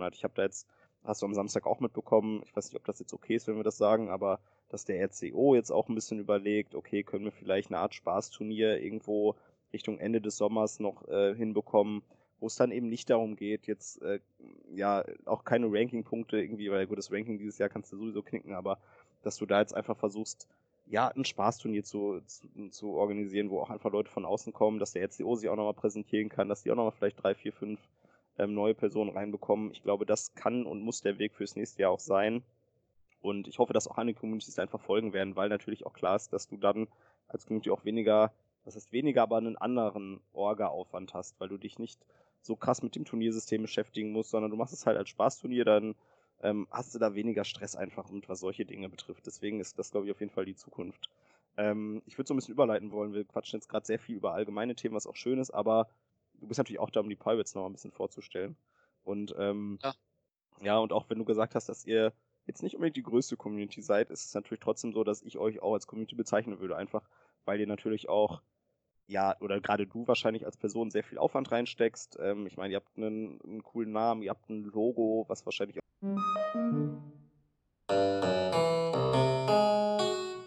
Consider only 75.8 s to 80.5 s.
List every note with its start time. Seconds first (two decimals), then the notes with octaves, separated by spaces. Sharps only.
76.02 G3
76.17 D#6
76.36 D#5
76.54 A#3
76.72 D3
77.89 G2
78.22 F#2
78.53 E3
78.94 C2
79.14 C3
79.48 G#3
79.99 F#4